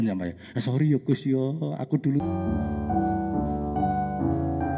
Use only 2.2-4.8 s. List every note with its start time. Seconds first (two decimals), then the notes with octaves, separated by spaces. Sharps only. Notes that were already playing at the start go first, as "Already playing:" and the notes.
Already playing: F#2 E3 G5
2.46 D2 D3
2.89 G2 E3 F#5
3.33 D2 D3
3.75 G2 D3 F#5
4.17 E2 C#3 E3
4.61 C#3 G5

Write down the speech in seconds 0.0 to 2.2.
sama saya. Ah, sorry ya Gus yo, aku dulu